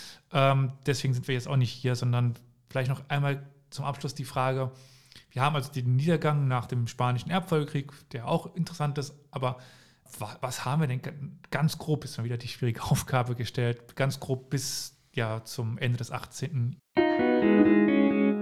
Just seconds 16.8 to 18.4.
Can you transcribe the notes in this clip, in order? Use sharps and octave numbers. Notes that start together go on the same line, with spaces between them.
D#4 F4
B3 F#4
G#3 E4
D#4
G#3 E4
C#4
G#3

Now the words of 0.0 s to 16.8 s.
ähm, deswegen sind wir jetzt auch nicht hier, sondern vielleicht noch einmal zum Abschluss die Frage, wir haben also den Niedergang nach dem Spanischen Erbfolgekrieg, der auch interessant ist, aber was haben wir denn ganz grob, ist mal wieder die schwierige Aufgabe gestellt, ganz grob bis ja zum Ende des 18.